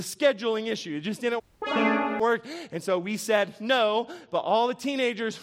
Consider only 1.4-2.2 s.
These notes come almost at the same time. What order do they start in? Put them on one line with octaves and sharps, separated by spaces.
G#4 C#4 D4 A3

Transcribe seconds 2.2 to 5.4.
work. And so we said no, but all the teenagers